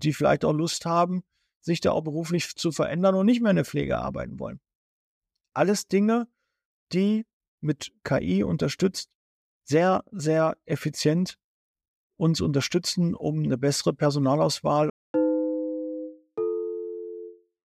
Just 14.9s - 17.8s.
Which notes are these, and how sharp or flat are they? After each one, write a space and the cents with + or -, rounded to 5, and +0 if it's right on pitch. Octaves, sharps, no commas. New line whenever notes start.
D#4 +0 B4 +45
F4 +0 A4 +0